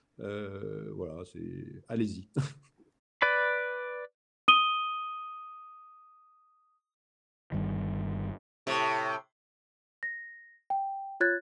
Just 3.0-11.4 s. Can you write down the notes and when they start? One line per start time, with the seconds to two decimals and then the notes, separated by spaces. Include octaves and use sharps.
3.22 B4 D5 B5
4.48 D#6 D#7 G7
7.52 G1 G2 D#3
8.67 A2 C3
10.03 A#6
10.70 G5
11.20 F4 C#5 F#6 G#6 A6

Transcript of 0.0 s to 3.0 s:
voilà, c'est allez-y.